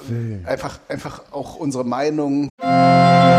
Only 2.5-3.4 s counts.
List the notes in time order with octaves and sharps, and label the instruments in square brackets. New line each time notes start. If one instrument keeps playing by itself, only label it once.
[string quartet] C3 F3 C4 F5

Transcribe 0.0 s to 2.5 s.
Willen. einfach, einfach auch unsere Meinung